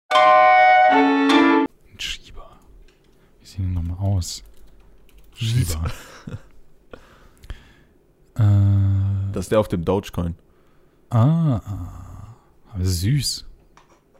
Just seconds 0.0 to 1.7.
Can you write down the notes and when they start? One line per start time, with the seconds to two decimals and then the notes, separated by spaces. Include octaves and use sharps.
0.11 D#5 F#5 C6 D6
0.89 C#4 A4
1.29 A#3 D4 E4 D6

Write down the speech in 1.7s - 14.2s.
Ein Shiba. Wie sieht denn nochmal aus? Shiba. äh, Das ist der auf dem Dogecoin. ah, ah, aber süß.